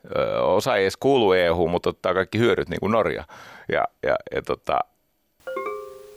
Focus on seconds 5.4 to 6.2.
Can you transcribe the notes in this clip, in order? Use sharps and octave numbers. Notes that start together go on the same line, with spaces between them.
C5
G4
G#4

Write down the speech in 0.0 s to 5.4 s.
Osa ei edes kuulu EU, mutta ottaa kaikki hyödyt niin kuin Norja. Ja, ja, ja tota,